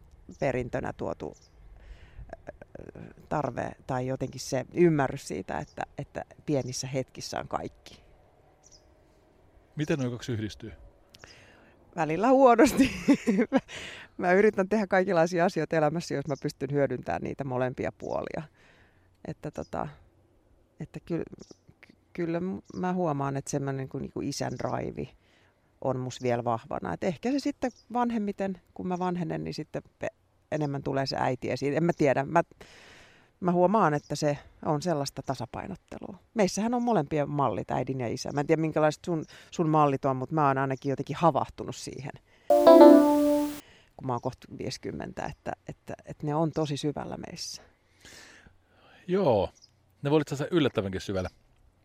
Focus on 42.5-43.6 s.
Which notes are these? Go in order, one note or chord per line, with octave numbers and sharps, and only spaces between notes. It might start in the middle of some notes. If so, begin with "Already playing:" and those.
Already playing: D4 F4
C4 E4
D4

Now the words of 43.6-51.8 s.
kun mä oon kohta 50, että, että, että ne on tosi syvällä meissä. Joo, ne voi olla yllättävänkin syvällä.